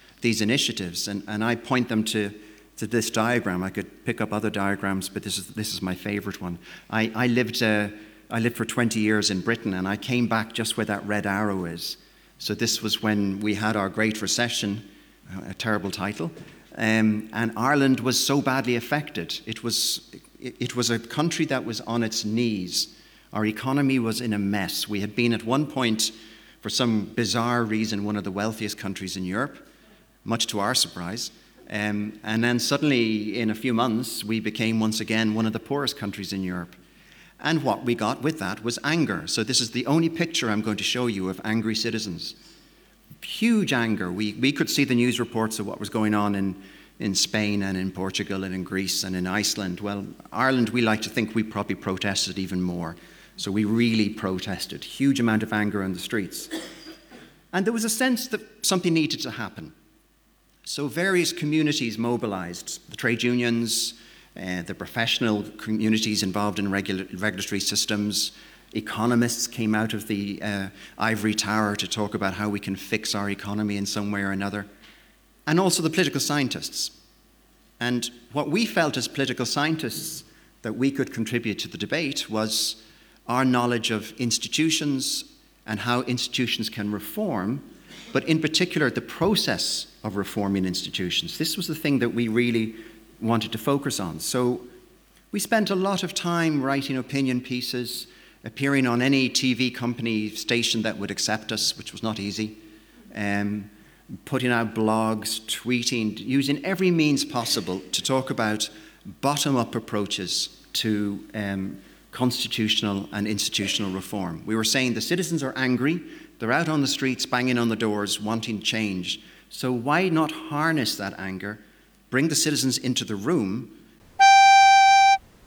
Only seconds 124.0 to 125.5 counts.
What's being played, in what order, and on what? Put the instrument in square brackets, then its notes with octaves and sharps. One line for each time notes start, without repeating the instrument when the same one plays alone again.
[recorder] G5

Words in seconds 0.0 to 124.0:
these initiatives? And, and I point them to, to this diagram. I could pick up other diagrams, but this is, this is my favorite one. I, I, lived, uh, I lived for 20 years in Britain, and I came back just where that red arrow is. So this was when we had our Great Recession, a terrible title, um, and Ireland was so badly affected. It was it was a country that was on its knees. Our economy was in a mess. We had been at one point, for some bizarre reason, one of the wealthiest countries in Europe, much to our surprise. Um, and then suddenly, in a few months, we became once again one of the poorest countries in Europe. And what we got with that was anger. So, this is the only picture I'm going to show you of angry citizens. Huge anger. We, we could see the news reports of what was going on in in Spain and in Portugal and in Greece and in Iceland. Well, Ireland, we like to think we probably protested even more. So we really protested. Huge amount of anger on the streets. And there was a sense that something needed to happen. So various communities mobilized the trade unions, uh, the professional communities involved in regula- regulatory systems, economists came out of the uh, ivory tower to talk about how we can fix our economy in some way or another and also the political scientists. And what we felt as political scientists that we could contribute to the debate was our knowledge of institutions and how institutions can reform, but in particular, the process of reforming institutions. This was the thing that we really wanted to focus on. So we spent a lot of time writing opinion pieces, appearing on any TV company station that would accept us, which was not easy. Um, putting out blogs, tweeting, using every means possible to talk about bottom up approaches to um, constitutional and institutional reform. We were saying the citizens are angry, they're out on the streets banging on the doors wanting change. So why not harness that anger, bring the citizens into the room,